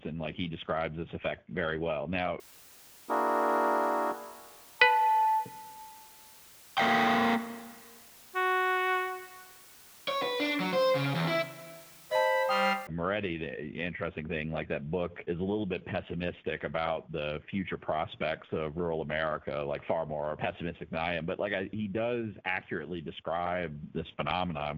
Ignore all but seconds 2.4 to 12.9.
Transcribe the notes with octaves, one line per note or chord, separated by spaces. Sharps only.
A#3 D4 E4 F#4 G#4 A#4
B4 A5
A#3 A4 A#4 E5 F5 G5
F#4
C#5
B4
D4
F#3
C5
C#3
E2
E4
C5 D#5 A5 B5
G3 G5 C6 D#6 F6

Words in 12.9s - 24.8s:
Moretti, the interesting thing, like that book is a little bit pessimistic pessimistic about the future prospects of rural America, like far more pessimistic than I am. But like I, he does accurately describe this phenomenon